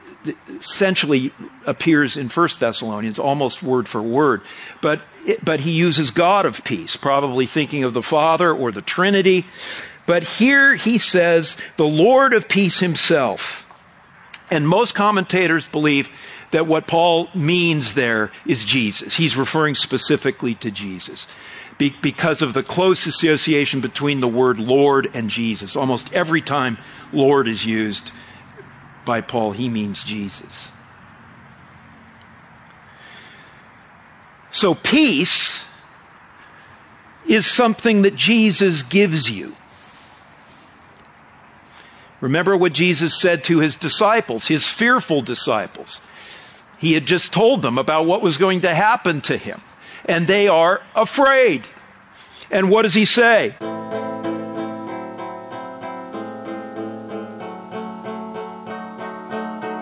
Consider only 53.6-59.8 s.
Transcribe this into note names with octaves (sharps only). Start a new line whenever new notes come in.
A2 E3 C4 E4
A2 E3 C4 E4
A2 E3 C4 E4
A2 E3 C4 E4
F#3 C4 E4
F#3 C4 E4
F#3 C4 E4
F#3 C4 E4
A2 G#3 C4
A2 G#3 C4
A2 G#3 C4
A2 G#3 C4
F#3 A3 C#4
F#3 A3 C#4
F#3 A3 C#4
F#3 A3 C#4
F#3 A3 D#4 F#4
F#3 A3 D#4 F#4
F#3 A3 D#4 F#4
F#3 A3 D#4 F#4